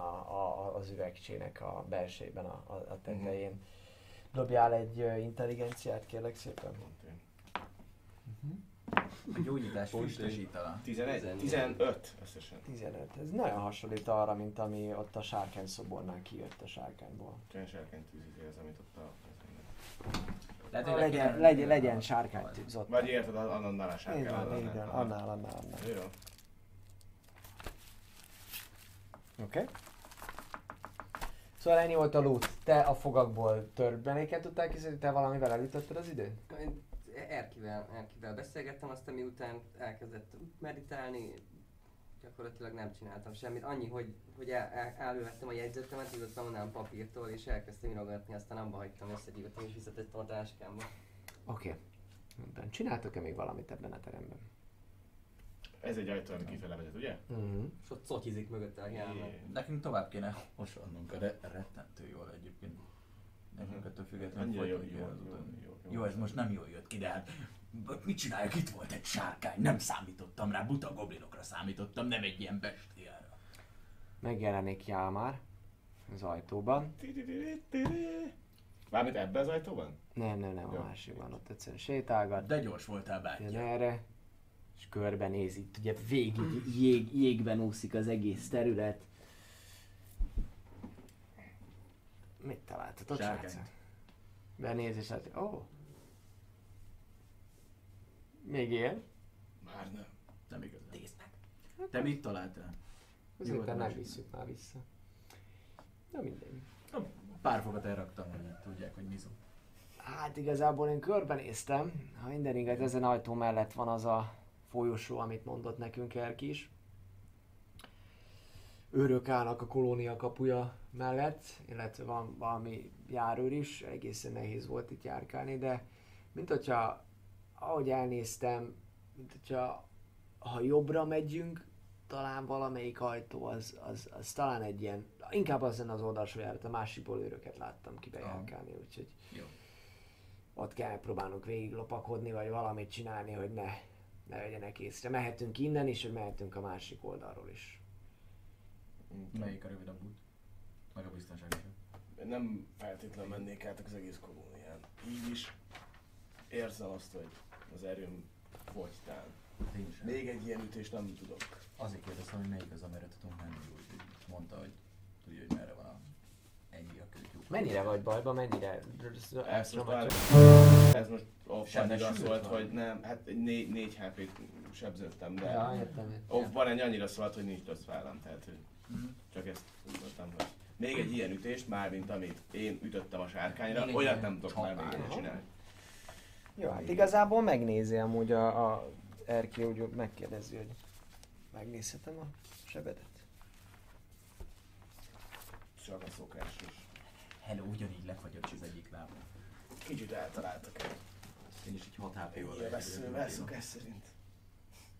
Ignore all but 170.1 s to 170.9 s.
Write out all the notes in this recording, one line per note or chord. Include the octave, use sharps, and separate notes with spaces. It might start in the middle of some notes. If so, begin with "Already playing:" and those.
G#2 D3